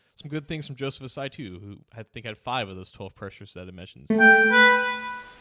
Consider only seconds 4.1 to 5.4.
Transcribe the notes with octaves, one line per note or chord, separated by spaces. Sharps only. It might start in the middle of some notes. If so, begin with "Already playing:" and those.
Already playing: A3
G5
B4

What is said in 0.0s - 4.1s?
some good things from Joseph Ossai too, who I think had five of those 12 pressures that I mentioned.